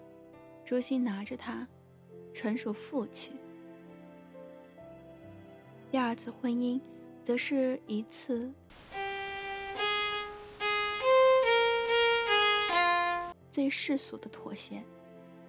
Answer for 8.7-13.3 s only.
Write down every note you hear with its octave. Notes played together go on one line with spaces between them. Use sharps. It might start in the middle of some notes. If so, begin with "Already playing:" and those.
G4
G#4
G#4
C5
A#4
A#4
G#4
F4